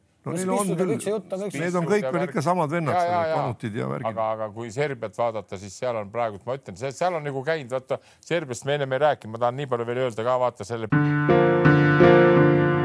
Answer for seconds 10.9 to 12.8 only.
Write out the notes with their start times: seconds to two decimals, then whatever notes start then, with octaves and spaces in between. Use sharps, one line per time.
10.92 D3
11.29 F3 A#3
11.65 D3
12.00 F3 A#3
12.36 D3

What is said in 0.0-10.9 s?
no neil on küll, need on kõik veel ikka samad vennad, Kanutid ja värgid. aga, aga kui Serbiat vaadata, siis seal on praegult, ma ütlen, seal on nagu käinud, vaata Serbiast me ennem ei rääkinud, ma tahan nii palju veel öelda ka, vaata selle